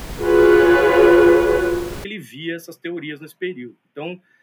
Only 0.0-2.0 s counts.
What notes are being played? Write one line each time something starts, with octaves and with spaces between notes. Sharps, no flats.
F4 F#4 G#4 B4 C#5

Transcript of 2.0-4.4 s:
ele via essas teorias nesse período. Então,